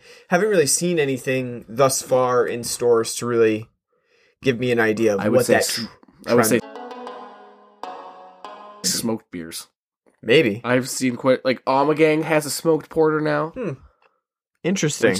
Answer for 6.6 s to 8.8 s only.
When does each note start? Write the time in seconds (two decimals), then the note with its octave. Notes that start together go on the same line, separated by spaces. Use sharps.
6.61 A3 C#4
6.75 B3
6.91 B3
7.07 G#3
7.83 F#3
8.44 G#3